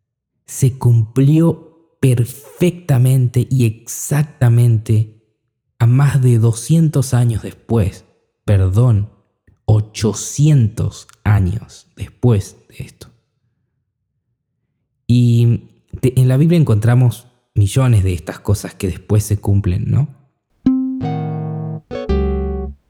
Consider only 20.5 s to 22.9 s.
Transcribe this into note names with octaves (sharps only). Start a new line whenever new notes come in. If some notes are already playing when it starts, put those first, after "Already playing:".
C4
A2 D#3 F#5
B3 A4 C#5
C#2 F#3 G4